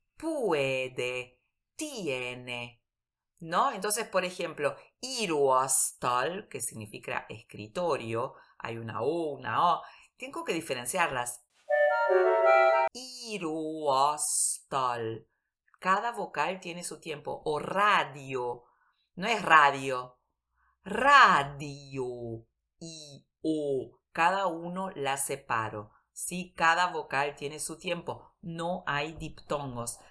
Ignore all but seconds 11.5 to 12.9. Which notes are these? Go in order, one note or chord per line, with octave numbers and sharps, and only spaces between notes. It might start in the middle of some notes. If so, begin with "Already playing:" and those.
D5 D#5 F#5
A#5 F6
F#4 G4 C#5 F#5
A4 E5 A#5
E5 G5 E6 F6
G5 A#5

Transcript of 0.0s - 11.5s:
puede, tiene. ¿No? Entonces, por ejemplo, íróasztal, que significa escritorio, hay una U, una O, tengo que diferenciarlas.